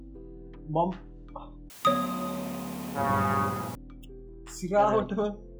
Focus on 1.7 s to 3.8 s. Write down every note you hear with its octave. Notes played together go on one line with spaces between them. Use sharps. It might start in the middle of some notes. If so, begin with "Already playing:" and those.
D2 F#3 B3 C#5 D#6
A#1 G2 C#3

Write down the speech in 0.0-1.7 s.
මම්